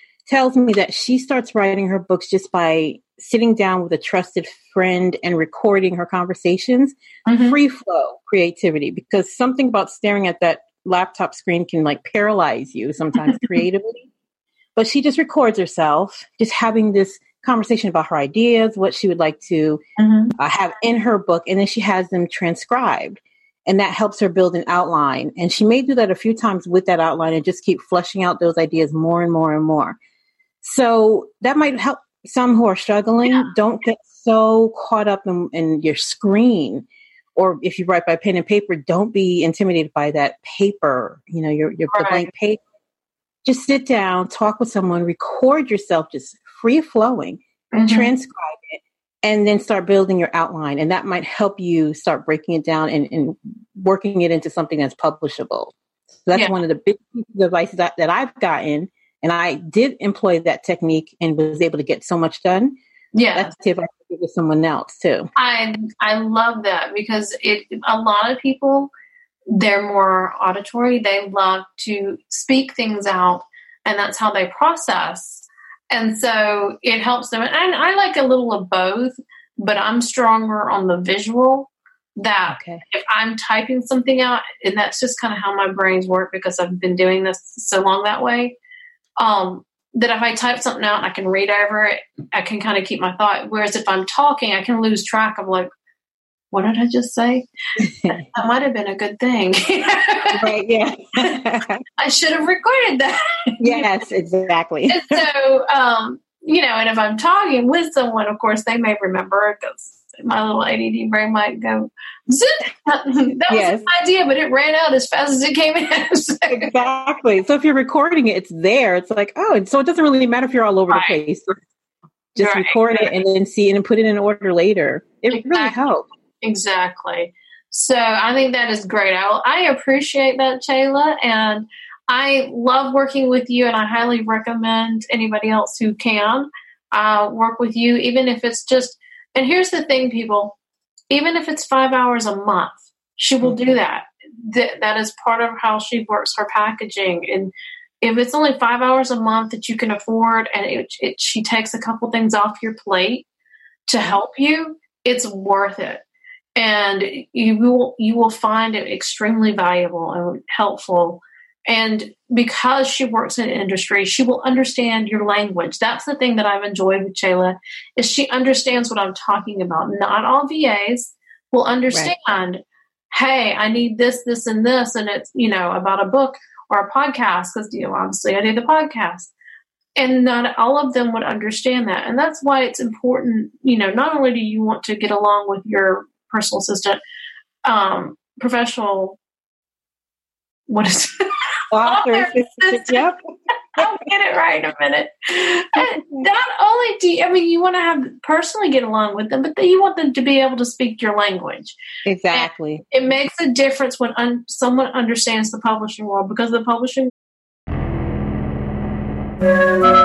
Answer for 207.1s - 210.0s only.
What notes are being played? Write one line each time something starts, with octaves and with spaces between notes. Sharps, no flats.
E1 C#2
G3 F#4 C#5
D1 B3 F5 E6